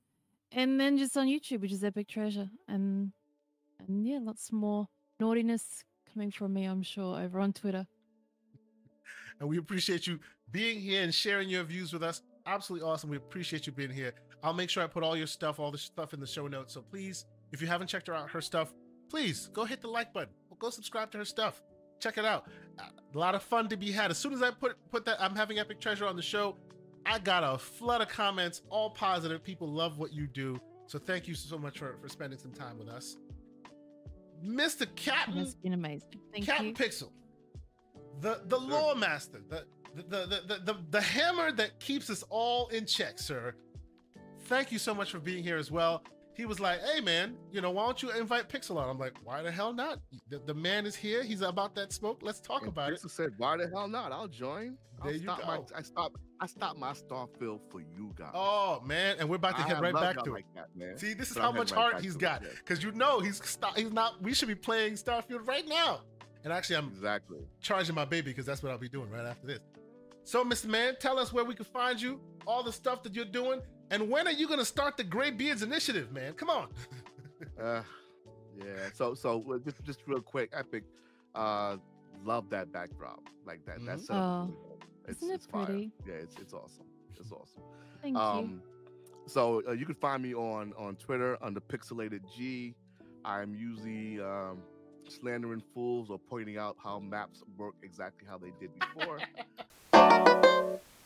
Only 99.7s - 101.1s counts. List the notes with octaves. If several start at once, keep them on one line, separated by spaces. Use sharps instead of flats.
F#3 A3 D4 C5
A#4
B4
C5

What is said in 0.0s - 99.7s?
and then just on YouTube, which is Epic Treasure, and and yeah, lots more naughtiness coming from me, I'm sure, over on Twitter. and we appreciate you being here and sharing your views with us. Absolutely awesome. We appreciate you being here. I'll make sure I put all your stuff, all the stuff in the show notes. So please, if you haven't checked her out, her stuff, please go hit the like button. Or go subscribe to her stuff. Check it out. A lot of fun to be had. As soon as I put put that, I'm having Epic Treasure on the show. I got a flood of comments, all positive. People love what you do. So thank you so much for, for spending some time with us. Mr. And Captain it's been amazing. Thank Captain you. Pixel, the the law master, the the, the the the the hammer that keeps us all in check, sir. Thank you so much for being here as well. He was like, "Hey man, you know, why don't you invite Pixel on?" I'm like, "Why the hell not? The, the man is here. He's about that smoke. Let's talk And about it." Pixel said, "Why the hell not? I'll join. I'll There you go. My, I stop. I stop my Starfield for you guys. Oh man, and we're about to I get right back to it. that. See, this is But how much right heart he's got because you know he's he's not. We should be playing Starfield right now. And actually, I'm Exactly. charging my baby because that's what I'll be doing right after this. So, Mr. Man, tell us where we can find you, all the stuff that you're doing, and when are you going to start the Gray Beards Initiative, man? Come on. Uh, yeah. So so just just real quick, Epic. Uh, love that backdrop. Like that. Mhm. That's Oh, it's, isn't it it's fire. pretty? Yeah, it's it's awesome. It's awesome. Thank you. Um, so uh, you can find me on on Twitter under Pixelbit G. I'm usually um, slandering fools or pointing out how maps work exactly how they did before.